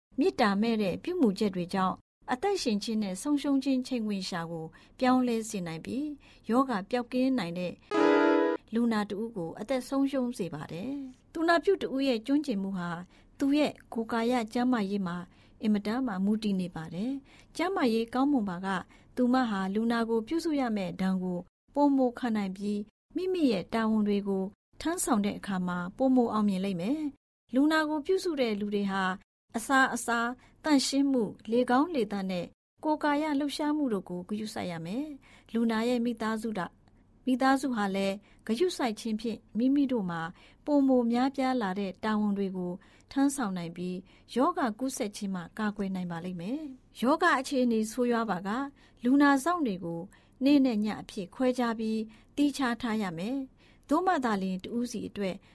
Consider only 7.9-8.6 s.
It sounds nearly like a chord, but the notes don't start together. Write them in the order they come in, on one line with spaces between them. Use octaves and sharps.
G#4 E4 D4 A#4 B4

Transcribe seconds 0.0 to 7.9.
မေတ္တာမဲ့တဲ့ပြုမှုချက်တွေကြောင့်အသက်ရှင်ခြင်းနဲ့ဆုံးရှုံးခြင်းချိန်ခွင်ရှာကိုပြောင်းလဲစေနိုင်ပြီးယောဂပျောက်ကင်းနိုင်တဲ့